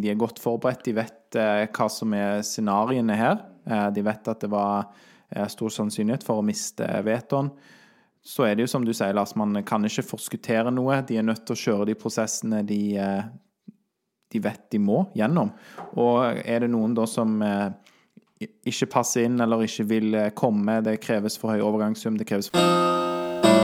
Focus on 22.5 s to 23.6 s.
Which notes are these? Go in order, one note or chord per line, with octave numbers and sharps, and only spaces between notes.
F3 C4 D#4
A2 G3 D4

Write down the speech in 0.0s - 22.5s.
De er godt forberedt. De vet eh, hva som er scenarioene her. Eh, de vet at det var eh, stor sannsynlighet for å miste vetoen. Så er det jo som du sier, Lars, man kan ikke forskuttere noe. De er nødt til å kjøre de prosessene de, eh, de vet de må gjennom. Og er det noen da som eh, ikke passer inn eller ikke vil eh, komme, det kreves for høy overgangssum, det kreves